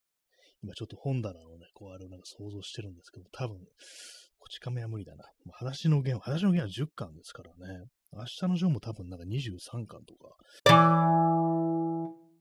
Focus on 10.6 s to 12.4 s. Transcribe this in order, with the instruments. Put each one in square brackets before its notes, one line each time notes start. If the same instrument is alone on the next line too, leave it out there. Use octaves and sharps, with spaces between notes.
[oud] E3 D5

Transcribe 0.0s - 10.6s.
今ちょっと本棚をね、こうあれをなんか想像してるんですけど、多分、こち亀は無理だな。まあ、裸足の弦、裸足の弦は10巻ですからね。明日のジョンも多分なんか23巻とか、